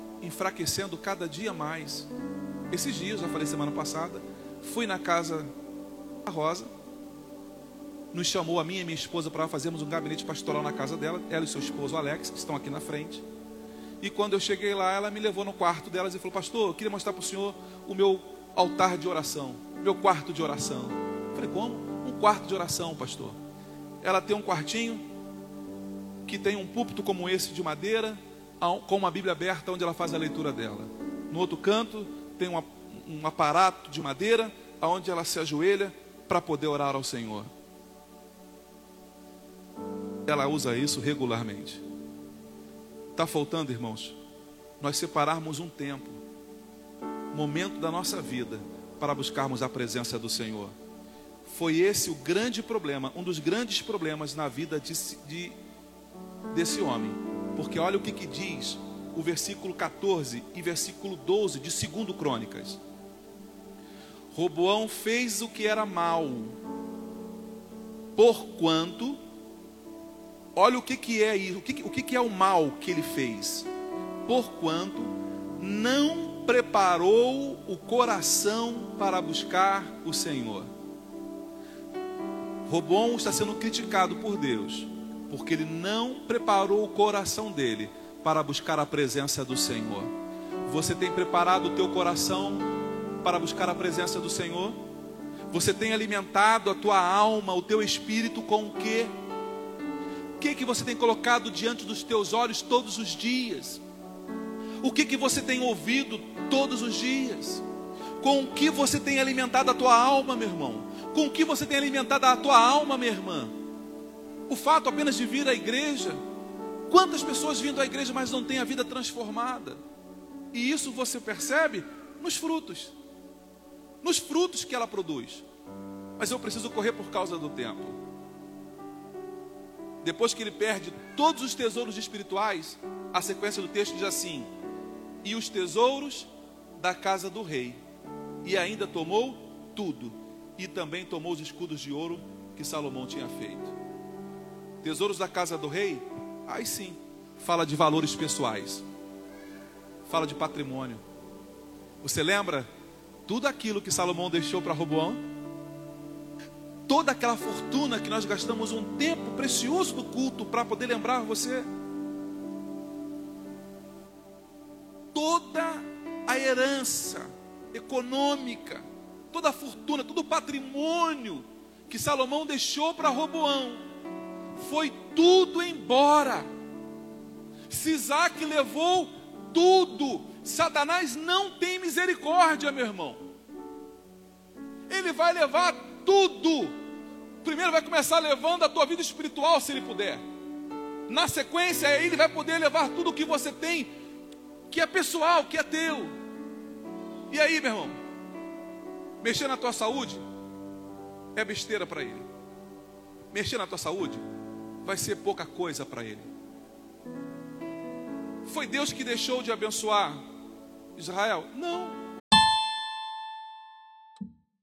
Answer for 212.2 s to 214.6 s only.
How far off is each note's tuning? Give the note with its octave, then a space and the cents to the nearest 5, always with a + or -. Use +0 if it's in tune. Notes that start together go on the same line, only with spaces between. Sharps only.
A5 +0 C6 +0